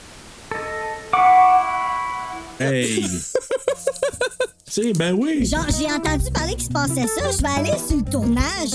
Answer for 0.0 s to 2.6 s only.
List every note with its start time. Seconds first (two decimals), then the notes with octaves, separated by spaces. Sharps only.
0.51 A4 D#5
1.13 E4 F#5 C#6 D6